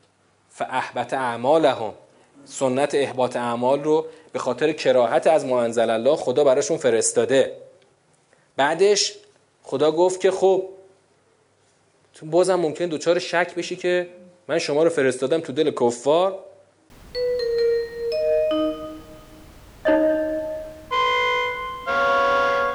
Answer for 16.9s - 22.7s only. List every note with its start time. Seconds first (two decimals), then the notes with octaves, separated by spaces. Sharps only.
17.15 B4
17.39 A#4
17.58 A#4
18.12 D#5
18.51 D#4
19.85 D#4 C#5 D#5
20.92 B4 C6
21.88 B3 C#5 F5